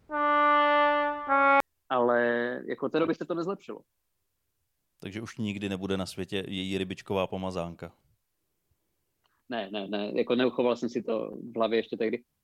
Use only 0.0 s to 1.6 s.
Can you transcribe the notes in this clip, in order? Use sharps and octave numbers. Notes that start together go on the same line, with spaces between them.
D4
C#4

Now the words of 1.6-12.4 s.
ale jako té doby se to nezlepšilo. Takže už nikdy nebude na světě její rybičková pomazánka. Ne, ne, ne, jako neuchoval jsem si to v hlavě ještě tehdy,